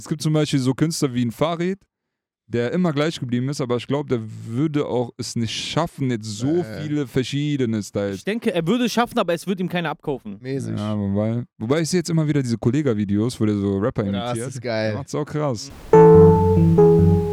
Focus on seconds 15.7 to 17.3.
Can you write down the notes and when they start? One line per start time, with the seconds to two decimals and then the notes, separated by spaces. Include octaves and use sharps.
15.93 E3 A4
16.14 F#2
16.36 F#2
16.57 E3
16.78 E3 G#4
16.99 F#2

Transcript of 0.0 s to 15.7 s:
Es gibt zum Beispiel so Künstler wie ein Farid, der immer gleich geblieben ist, aber ich glaube, der würde auch es nicht schaffen, jetzt so Äh. viele verschiedene Styles. Ich denke, er würde es schaffen, aber es wird ihm keiner abkaufen. Mäßig. Ja, wobei, wobei ich sehe jetzt immer wieder diese Kollega-Videos, wo der so Rapper Ja, das imitiert. ist Der geil. macht's auch krass.